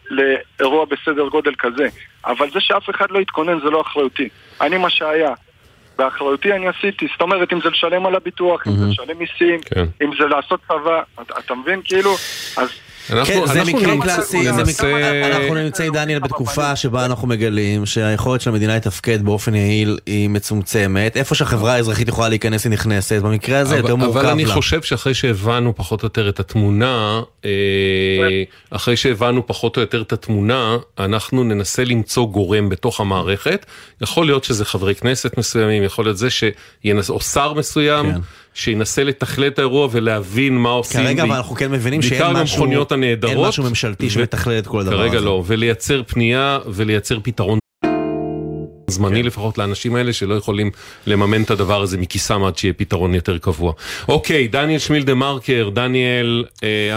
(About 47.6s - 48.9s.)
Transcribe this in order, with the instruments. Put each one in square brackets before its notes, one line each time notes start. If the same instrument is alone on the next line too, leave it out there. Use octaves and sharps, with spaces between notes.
[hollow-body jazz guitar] D#2 A3 D#4 F4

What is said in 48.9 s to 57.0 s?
זמני כן. לפחות לאנשים האלה שלא יכולים לממן את הדבר הזה מכיסם עד שיהיה פתרון יותר קבוע. אוקיי, דניאל שמיל דה מרקר, דניאל אה,